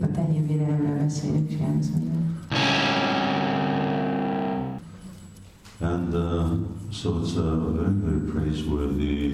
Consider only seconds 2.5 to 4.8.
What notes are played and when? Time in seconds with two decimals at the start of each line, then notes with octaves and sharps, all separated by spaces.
2.51 C2 C#4